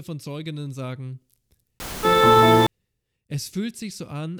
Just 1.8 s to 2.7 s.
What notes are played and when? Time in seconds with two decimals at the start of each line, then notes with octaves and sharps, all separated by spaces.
2.04 F3 A4
2.23 A#2
2.42 E4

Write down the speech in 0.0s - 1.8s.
von Zeuginnen sagen,